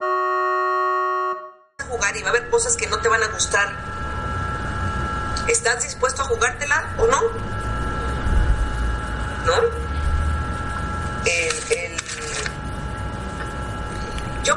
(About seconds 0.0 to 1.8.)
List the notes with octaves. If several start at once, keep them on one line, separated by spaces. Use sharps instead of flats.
F#4 D#5 F6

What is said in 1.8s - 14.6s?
a jugar y va a haber cosas que no te van a gustar. ¿Estás dispuesto a jugártela o no? ¿No? Yo